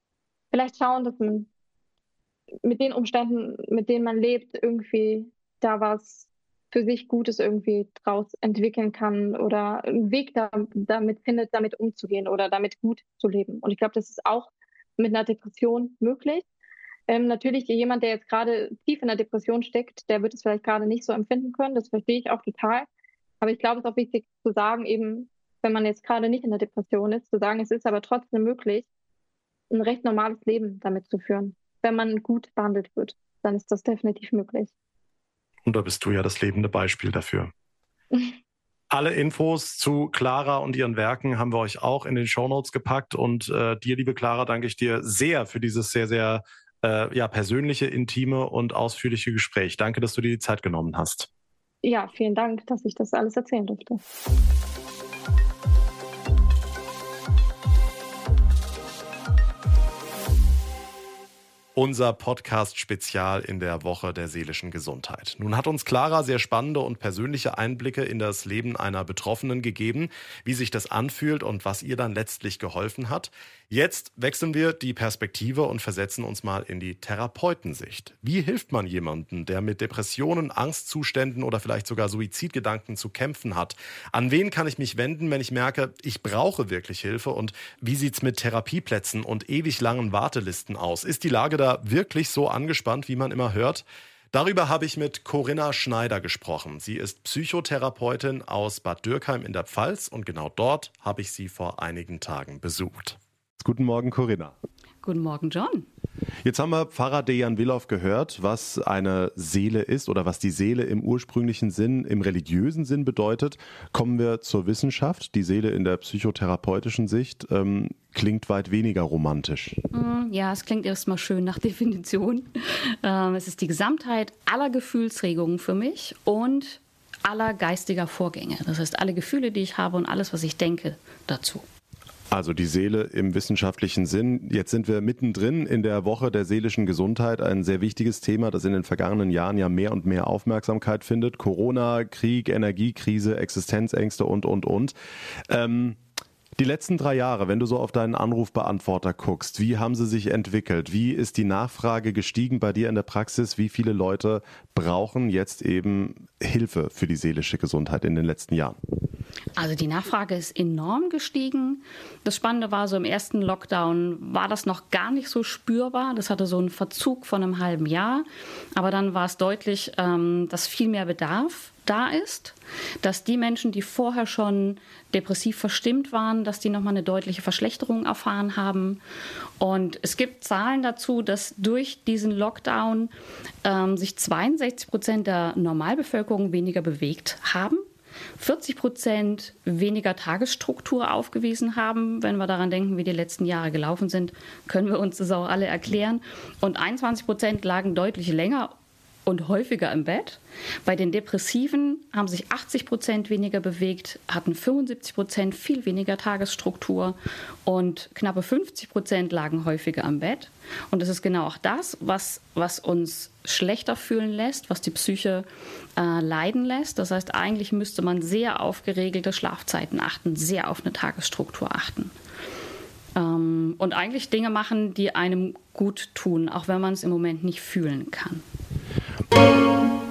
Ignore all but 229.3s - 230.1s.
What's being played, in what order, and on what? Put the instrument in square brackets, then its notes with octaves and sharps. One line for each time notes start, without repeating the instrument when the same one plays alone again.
[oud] A#3 C#4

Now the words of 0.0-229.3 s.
vielleicht schauen, dass man mit den Umständen, mit denen man lebt, irgendwie da was für sich Gutes irgendwie draus entwickeln kann oder einen Weg da, damit findet, damit umzugehen oder damit gut zu leben. Und ich glaube, das ist auch mit einer Depression möglich. Ähm, natürlich jemand, der jetzt gerade tief in der Depression steckt, der wird es vielleicht gerade nicht so empfinden können. Das verstehe ich auch total. Aber ich glaube, es ist auch wichtig zu sagen, eben, wenn man jetzt gerade nicht in der Depression ist, zu sagen, es ist aber trotzdem möglich, ein recht normales Leben damit zu führen. Wenn man gut behandelt wird, dann ist das definitiv möglich. Und da bist du ja das lebende Beispiel dafür. Alle Infos zu Clara und ihren Werken haben wir euch auch in den Show Notes gepackt. Und äh, dir, liebe Clara, danke ich dir sehr für dieses sehr, sehr äh, ja, persönliche, intime und ausführliche Gespräch. Danke, dass du dir die Zeit genommen hast ja, vielen Dank, dass ich das alles erzählen durfte. Unser Podcast-Spezial in der Woche der seelischen Gesundheit. Nun hat uns Clara sehr spannende und persönliche Einblicke in das Leben einer Betroffenen gegeben, wie sich das anfühlt und was ihr dann letztlich geholfen hat. Jetzt wechseln wir die Perspektive und versetzen uns mal in die Therapeutensicht. Wie hilft man jemandem, der mit Depressionen, Angstzuständen oder vielleicht sogar Suizidgedanken zu kämpfen hat? An wen kann ich mich wenden, wenn ich merke, ich brauche wirklich Hilfe? Und wie sieht's mit Therapieplätzen und ewig langen Wartelisten aus? Ist die Lage da wirklich so angespannt, wie man immer hört? Darüber habe ich mit Corinna Schneider gesprochen. Sie ist Psychotherapeutin aus Bad Dürkheim in der Pfalz und genau dort habe ich sie vor einigen Tagen besucht. Guten Morgen, Corinna. Guten Morgen, John. Jetzt haben wir Pfarrer Dejan Willow gehört, was eine Seele ist oder was die Seele im ursprünglichen Sinn, im religiösen Sinn bedeutet. Kommen wir zur Wissenschaft. Die Seele in der psychotherapeutischen Sicht ähm, klingt weit weniger romantisch. Mm, ja, es klingt erstmal schön nach Definition. Ähm, es ist die Gesamtheit aller Gefühlsregungen für mich und aller geistiger Vorgänge. Das heißt, alle Gefühle, die ich habe und alles, was ich denke dazu. Also die Seele im wissenschaftlichen Sinn. Jetzt sind wir mittendrin in der Woche der seelischen Gesundheit, ein sehr wichtiges Thema, das in den vergangenen Jahren ja mehr und mehr Aufmerksamkeit findet. Corona, Krieg, Energiekrise, Existenzängste und, und, und. Ähm, die letzten drei Jahre, wenn du so auf deinen Anrufbeantworter guckst, wie haben sie sich entwickelt? Wie ist die Nachfrage gestiegen bei dir in der Praxis? Wie viele Leute brauchen jetzt eben Hilfe für die seelische Gesundheit in den letzten Jahren? Also die Nachfrage ist enorm gestiegen. Das Spannende war, so im ersten Lockdown war das noch gar nicht so spürbar. Das hatte so einen Verzug von einem halben Jahr. Aber dann war es deutlich, ähm, dass viel mehr Bedarf da ist, dass die Menschen, die vorher schon depressiv verstimmt waren, dass die nochmal eine deutliche Verschlechterung erfahren haben. Und es gibt Zahlen dazu, dass durch diesen Lockdown ähm, sich 62 Prozent der Normalbevölkerung weniger bewegt haben. 40 Prozent weniger Tagesstruktur aufgewiesen haben. Wenn wir daran denken, wie die letzten Jahre gelaufen sind, können wir uns das auch alle erklären. Und 21 Prozent lagen deutlich länger und häufiger im Bett. Bei den Depressiven haben sich 80 Prozent weniger bewegt, hatten 75 Prozent viel weniger Tagesstruktur und knappe 50 Prozent lagen häufiger am Bett. Und das ist genau auch das, was, was uns schlechter fühlen lässt, was die Psyche äh, leiden lässt. Das heißt, eigentlich müsste man sehr auf geregelte Schlafzeiten achten, sehr auf eine Tagesstruktur achten ähm, und eigentlich Dinge machen, die einem gut tun, auch wenn man es im Moment nicht fühlen kann.